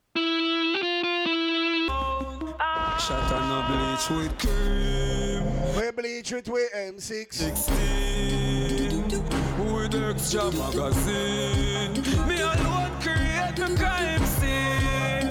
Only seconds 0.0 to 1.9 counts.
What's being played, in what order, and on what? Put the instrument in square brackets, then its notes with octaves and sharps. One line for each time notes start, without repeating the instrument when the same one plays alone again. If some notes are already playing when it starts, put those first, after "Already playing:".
[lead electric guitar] E4
G4
F4
F4
E4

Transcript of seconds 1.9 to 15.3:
found. Shot on a bleach with cream. We bleach it with M6. 16 with extra magazine. Me alone create the crime scene.